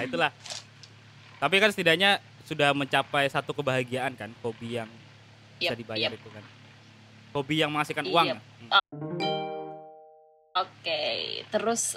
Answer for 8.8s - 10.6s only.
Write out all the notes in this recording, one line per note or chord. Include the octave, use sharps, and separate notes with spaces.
D3
D#3
F3
D#3 G3 A#4 D#5 G5